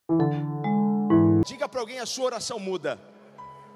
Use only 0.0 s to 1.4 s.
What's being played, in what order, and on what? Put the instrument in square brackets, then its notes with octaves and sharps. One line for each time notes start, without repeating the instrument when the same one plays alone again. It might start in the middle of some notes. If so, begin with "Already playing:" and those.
[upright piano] E3
[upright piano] D3 [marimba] A4
[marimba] G#3
[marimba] G#2 [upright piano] E3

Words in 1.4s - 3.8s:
Diga para alguém: a sua oração muda.